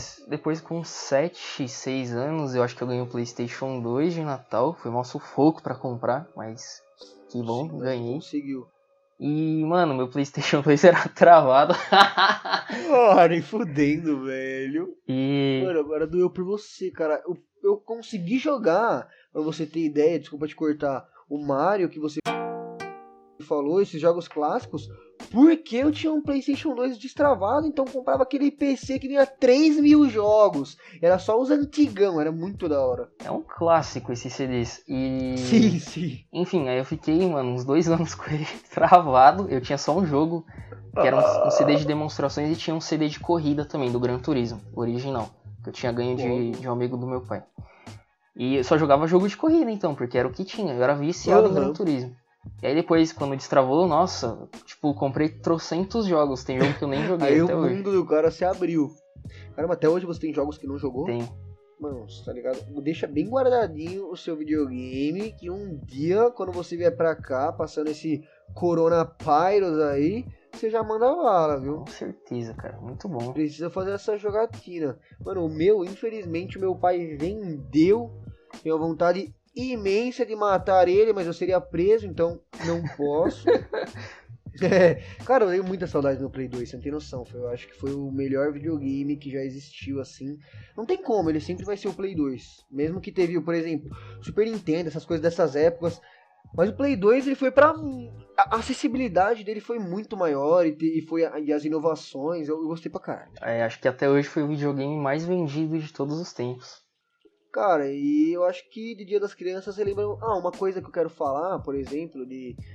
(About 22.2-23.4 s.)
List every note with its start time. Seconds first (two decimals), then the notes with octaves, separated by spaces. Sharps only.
22.25 F3 A#3 D4 G#4 G5
22.80 G4